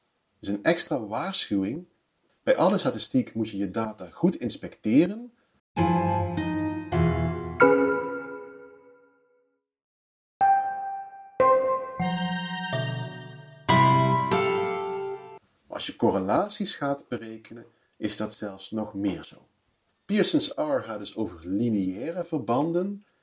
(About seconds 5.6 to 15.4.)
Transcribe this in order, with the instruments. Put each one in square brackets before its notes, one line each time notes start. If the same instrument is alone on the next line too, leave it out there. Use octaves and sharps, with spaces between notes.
[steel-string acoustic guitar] G2 F3 E4 G#5 A5
D#4
E2 B2 E3 F4 F5
[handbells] C#4 G#4 B4 B5 F6 C#7
[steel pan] G5
C5
[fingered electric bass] F3 F#3 [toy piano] F#5 [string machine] A#5 G6
[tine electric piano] B2 D3 [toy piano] E5
[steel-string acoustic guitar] C3 G3 [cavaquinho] E4 B5 C6
[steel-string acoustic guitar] G4 F5 [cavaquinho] A4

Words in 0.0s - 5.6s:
Dus een extra waarschuwing. Bij alle statistiek moet je je data goed inspecteren,